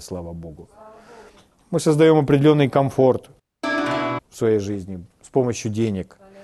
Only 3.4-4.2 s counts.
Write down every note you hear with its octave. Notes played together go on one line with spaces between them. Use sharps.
D4 E4
F#4
B2 E4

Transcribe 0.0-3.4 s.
слава Богу. Мы создаем определенный комфорт